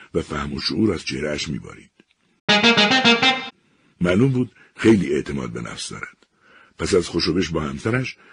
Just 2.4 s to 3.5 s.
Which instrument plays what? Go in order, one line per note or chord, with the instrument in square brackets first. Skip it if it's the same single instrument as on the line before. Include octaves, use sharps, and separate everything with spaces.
[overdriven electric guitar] G#3
A#3
G#3
C4
A#3
C4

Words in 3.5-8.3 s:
معلوم بود خیلی اعتماد به نفس دارد. پس از خوشوبش با همسرش